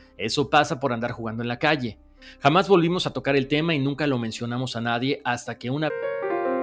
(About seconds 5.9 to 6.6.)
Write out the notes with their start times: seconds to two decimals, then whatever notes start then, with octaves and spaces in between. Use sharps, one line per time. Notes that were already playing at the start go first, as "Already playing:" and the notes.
Already playing: A#4 C5
6.02 C#5
6.22 G4
6.30 F4
6.45 C4